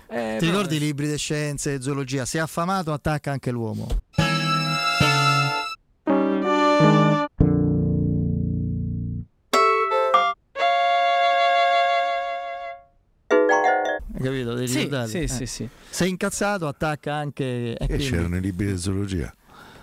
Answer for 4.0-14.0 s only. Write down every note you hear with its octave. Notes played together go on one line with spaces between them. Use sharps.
D#3 E3 G3 A#3 B3 C#4 E6
F5
C#3 B3 D4 A4
G3 C#4 D#4
D4 F#4 D5
D#3 G#3
A#1 F2 D3 A#3
G4 A4 E5 C#6
A4 C5
F5 D6
C#5 F5
D#4 F#4 G#4 B4 E5
D5 F5 G5 A#5 C6 C#6
C5 D#5 E5 F#5
D5 E5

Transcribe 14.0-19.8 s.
Hai capito? Devi Sì, sì, Eh. sì, sì. Se è incazzato attacca anche... E E c'erano i libri di zoologia.